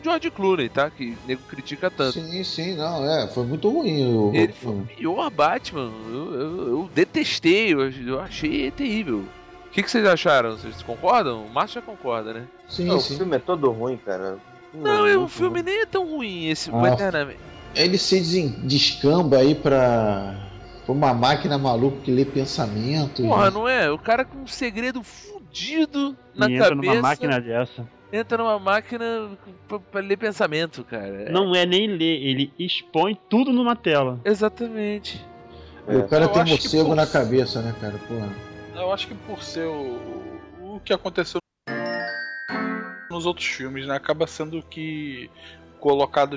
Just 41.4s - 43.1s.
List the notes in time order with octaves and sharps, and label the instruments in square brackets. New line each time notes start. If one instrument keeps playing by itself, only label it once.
[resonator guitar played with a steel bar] F3 A#3 D4 [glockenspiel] A6
[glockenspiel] A#6
A6
G#6
G6
[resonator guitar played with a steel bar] F#3 A3 C4 [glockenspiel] F#6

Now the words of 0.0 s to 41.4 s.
o George Clooney, tá? Que o nego critica tanto. Sim, sim, não, é. Foi muito ruim o. Ele o foi o pior Batman. Eu, eu- eu detestei, eu, eu achei terrível. O que, que vocês acharam? Vocês concordam? O Márcio já concorda, né? Sim, Não, o sim. filme é todo ruim, cara. Não, é o filme ruim. nem é tão ruim esse, Ah. Ele se desen- descamba aí pra. pra uma máquina maluca que lê pensamento. Porra, e- não é? O cara com um segredo fudido na e entra cabeça. numa máquina dessa. entra numa máquina pra, pra ler pensamento, cara. Não é nem ler, ele expõe tudo numa tela. Exatamente. E o cara Eu tem acho que morcego por- na cabeça, né, cara? Porra. Eu acho que por ser o, o que aconteceu